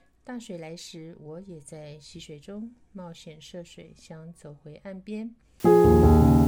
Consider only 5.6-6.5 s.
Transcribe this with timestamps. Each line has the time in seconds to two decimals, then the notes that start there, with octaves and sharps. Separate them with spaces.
5.64 F3 G#4
5.84 D#2
6.03 D#2
6.21 C#3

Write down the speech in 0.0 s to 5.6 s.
大水来时，我也在溪水中冒险涉水，想走回岸边。